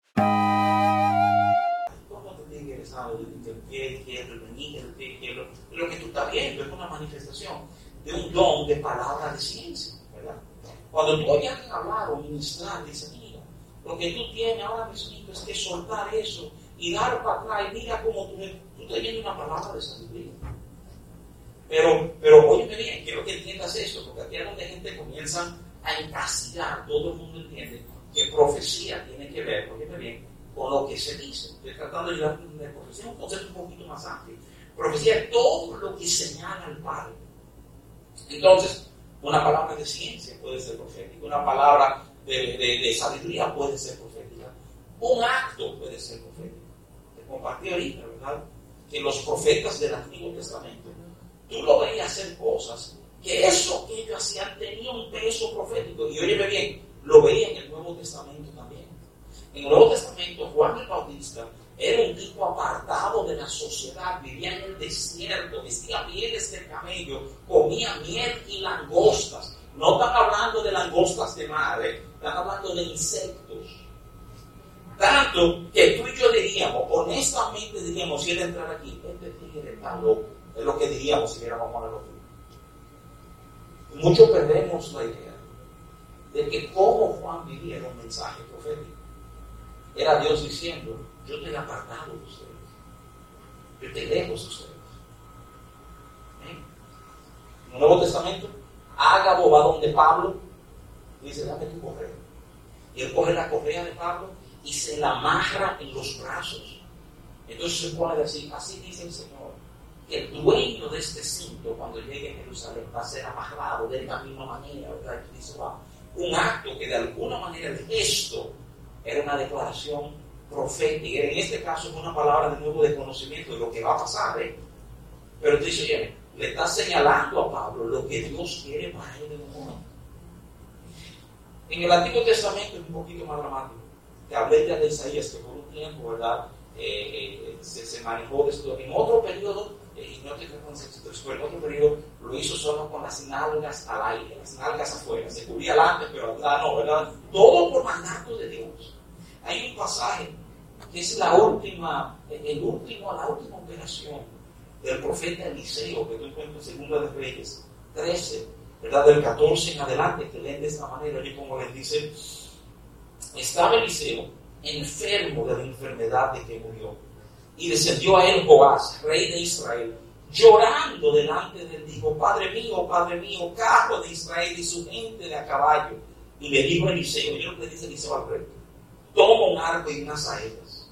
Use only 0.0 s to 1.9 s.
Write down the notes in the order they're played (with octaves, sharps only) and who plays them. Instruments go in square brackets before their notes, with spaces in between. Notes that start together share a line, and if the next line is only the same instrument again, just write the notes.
[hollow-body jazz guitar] G#2 [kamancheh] D#5 B5 [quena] G5
[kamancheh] F5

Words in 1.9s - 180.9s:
¿cómo te tiene que del pie izquierdo, el meñique del pie izquierdo? Lo que tú estás viendo es una manifestación de un don de palabra de ciencia. Cuando tú oyes a hablar o ministrar, dice, mira, lo que tú tienes ahora mismo es que soltar eso y dar para atrás y mira cómo tú, tú estás viendo una palabra de sabiduría. Pero, pero óyeme bien, quiero que entiendas eso, porque aquí es donde gente comienza a encasillar, todo el mundo entiende que profecía tiene que ver, óyeme bien, con lo que se dice. Estoy tratando de de profecía un concepto un poquito más amplio. Profecía es todo lo que señala al Padre. Entonces, una palabra de ciencia puede ser profética, una palabra de, de, sabiduría puede ser profética, un acto puede ser profético compartí ahorita, ¿verdad? Que los profetas del Antiguo Testamento, tú lo veías hacer cosas que eso que ellos hacían tenía un peso profético. Y óyeme bien, lo veía en el Nuevo Testamento también. En el Nuevo Testamento, Juan el Bautista era un tipo apartado de la sociedad, vivía en el desierto, vestía pieles de camello, comía miel y langostas. No están hablando de langostas de mar, ¿eh? están hablando de insectos. Tanto que tú y yo diríamos, honestamente diríamos, si él entrara aquí, este tigre está loco. Es lo que diríamos si viéramos a ponerlo aquí. Muchos perdemos la idea de que como Juan vivía en un mensaje profético. Era Dios diciendo, yo te he apartado de ustedes. Yo te lejos de ustedes. En el Nuevo Testamento, haga va donde Pablo dice, dame tu correa. Y él coge la correa de Pablo y se la amarra en los brazos. Entonces se pone a decir, así dice el Señor, que el dueño de este cinto cuando llegue a Jerusalén va a ser amarrado de la misma manera, ¿verdad? Y dice, va, un acto que de alguna manera esto era una declaración profética, en este caso es una palabra de nuevo de conocimiento de lo que va a pasar, ¿eh? Pero te dice, oye, le está señalando a Pablo lo que Dios quiere para él en un momento. En el Antiguo Testamento es un poquito más dramático que hablé ya de Isaías, que por un tiempo, ¿verdad? Eh, eh, se, manejó de esto. En otro periodo, eh, y no te pero en otro periodo lo hizo solo con las nalgas al aire, las nalgas afuera. Se cubría adelante, pero atrás no, ¿verdad? Todo por mandato de Dios. Hay un pasaje que es la última, el último, la última operación del profeta Eliseo, que tú encuentras en Segunda de Reyes 13, ¿verdad? Del 14 en adelante, que leen de esta manera, y como les dice, estaba Eliseo enfermo de la enfermedad de que murió. Y descendió a él Joás, rey de Israel, llorando delante de él. Dijo, Padre mío, Padre mío, carro de Israel y su gente de a caballo. Y le dijo a Eliseo, yo lo que dice Eliseo al rey, toma un arco y unas saetas.